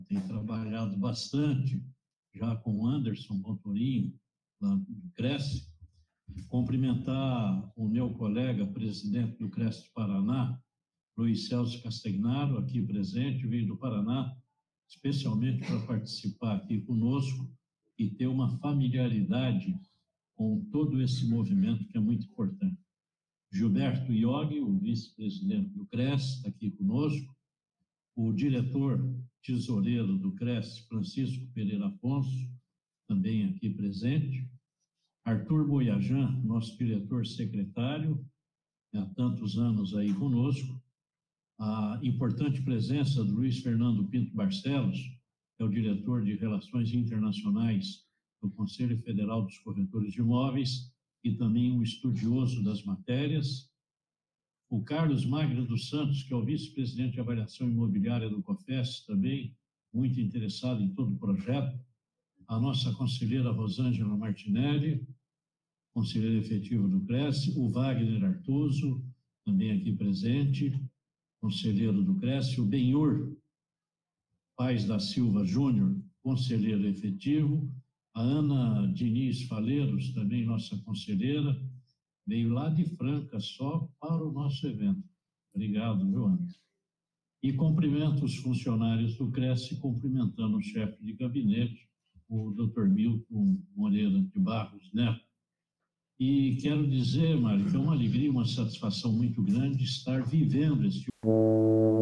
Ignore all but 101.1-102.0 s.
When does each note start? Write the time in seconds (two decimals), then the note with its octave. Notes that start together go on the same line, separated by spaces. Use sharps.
101.26 A2